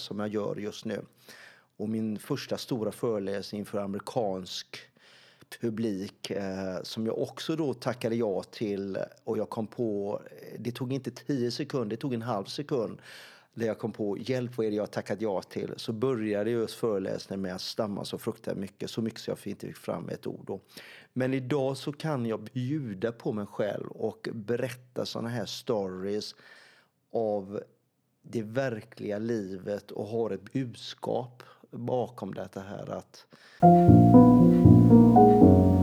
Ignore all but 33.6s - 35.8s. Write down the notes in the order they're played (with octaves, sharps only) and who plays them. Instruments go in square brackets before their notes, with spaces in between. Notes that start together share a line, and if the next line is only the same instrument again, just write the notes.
[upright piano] F3 F5
A#1
B3
F3
A#1
A#3
G#3 F#5
F#2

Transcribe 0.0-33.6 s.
som jag gör just nu. Och min första stora föreläsning för amerikansk publik eh, som jag också då tackade ja till och jag kom på, eh, det tog inte tio sekunder, det tog en halv sekund där jag kom på hjälp, vad är det jag tackat ja till? Så började just föreläsningen med att stamma så fruktansvärt mycket, så mycket så jag inte fick fram ett ord. Då. Men idag så kan jag bjuda på mig själv och berätta sådana här stories av det verkliga livet och har ett budskap bakom det här att